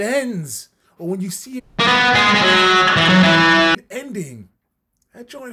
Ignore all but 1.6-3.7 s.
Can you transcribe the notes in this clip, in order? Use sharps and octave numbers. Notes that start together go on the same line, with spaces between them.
A#3
B3
G#3
G#3
F#3
E3
F#3
E3